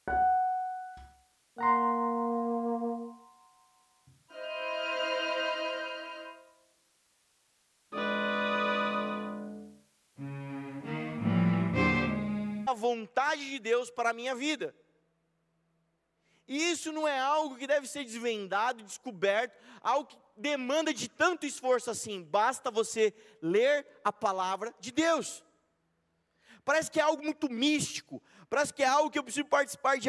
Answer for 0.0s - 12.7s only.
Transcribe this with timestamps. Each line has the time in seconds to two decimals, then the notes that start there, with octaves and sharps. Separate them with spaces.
0.08 F#5
1.58 A#3 F#5 A#5 C6
4.33 E4 C5 D#5 F6 G6
7.93 F2 D3 G#3 B4 D5 D#6
10.18 C#3
10.84 D#3 A#3
11.20 A2 E3 F3 G3
11.73 E2 A#2 D3 F#3 G4 C5
12.04 G#3